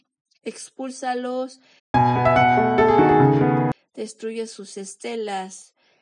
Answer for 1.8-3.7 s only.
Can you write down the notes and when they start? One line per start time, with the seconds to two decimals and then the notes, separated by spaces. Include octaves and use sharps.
1.94 B2 G#5
2.16 B3
2.25 E5
2.36 B2 F#5
2.57 A3
2.78 A3 A4
2.88 G#4
2.98 D#3 F#4
3.09 G#4
3.20 C#3
3.41 B3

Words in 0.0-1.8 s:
expúlsalos,